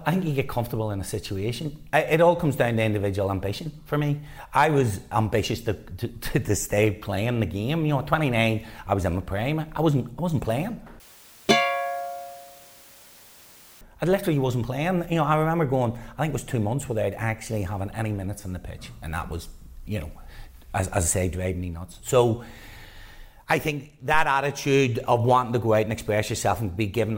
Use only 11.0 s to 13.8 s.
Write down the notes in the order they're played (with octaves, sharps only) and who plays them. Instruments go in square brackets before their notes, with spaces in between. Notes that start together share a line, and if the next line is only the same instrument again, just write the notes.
[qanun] C#5 F5 B5 D6